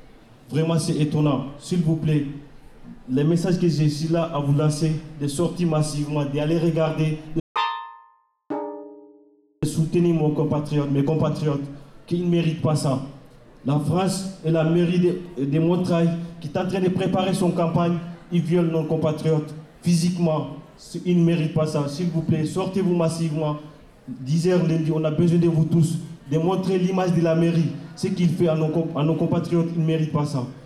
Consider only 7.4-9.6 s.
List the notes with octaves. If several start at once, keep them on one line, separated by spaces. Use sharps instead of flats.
A5 A#5 C6 D6 D#6
D4 D#4 G#4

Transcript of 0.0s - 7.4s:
Vraiment, c'est étonnant. S'il vous plaît, les messages que j'ai ici là à vous lancer, de sortir massivement, d'aller regarder, de